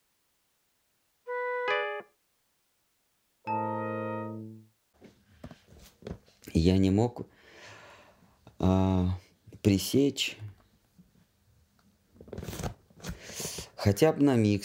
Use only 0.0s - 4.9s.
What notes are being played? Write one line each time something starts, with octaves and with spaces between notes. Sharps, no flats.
B4
G#4 D5
A2 A#4 C5 D#5 A5